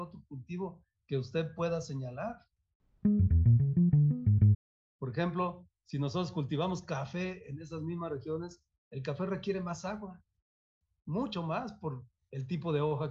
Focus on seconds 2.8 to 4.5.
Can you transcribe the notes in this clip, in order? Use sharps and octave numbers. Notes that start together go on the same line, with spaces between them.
G#3
F#2
E2
A#2
C#3
F3
D3
B3
G#2
G#2